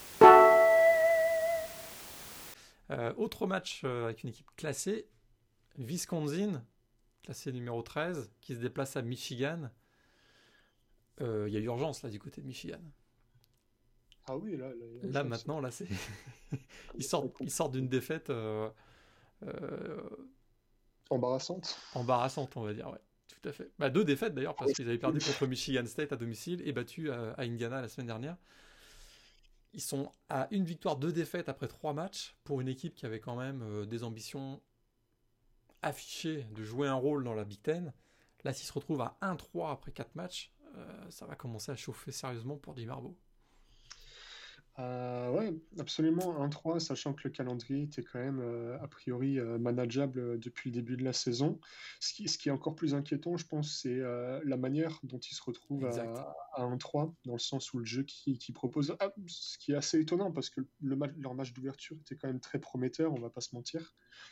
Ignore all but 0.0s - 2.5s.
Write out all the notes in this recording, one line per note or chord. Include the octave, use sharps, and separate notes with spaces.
F#4 A4 E5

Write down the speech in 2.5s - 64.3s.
Euh, autre match euh, avec une équipe classée, Wisconsin, classé numéro 13, qui se déplace à Michigan. Euh, Il y a urgence là du côté de Michigan. Ah oui, là, là, maintenant, là c'est ils sortent, ils sortent d'une défaite euh, embarrassante. embarrassante, on va dire. Ouais, tout à fait. Bah, deux défaites d'ailleurs parce qu'ils avaient perdu contre Michigan State à domicile et battu à, à Indiana la semaine dernière. Ils sont à une victoire, deux défaites après trois matchs pour une équipe qui avait quand même euh, des ambitions affichées de jouer un rôle dans la Big Ten. Là, s'ils se retrouvent à 1-3 après quatre matchs, euh, ça va commencer à chauffer sérieusement pour Jim Harbaugh. Euh, ouais, absolument. 1-3, sachant que le calendrier était quand même euh, a priori euh, manageable euh, depuis le début de la saison. Ce qui, ce qui est encore plus inquiétant, je pense, c'est la manière dont ils se retrouvent à, à 1-3, dans le sens où le jeu qui, qui propose. Ah, ce qui est assez étonnant, parce que le leur match d'ouverture était quand même très prometteur, on va pas se mentir.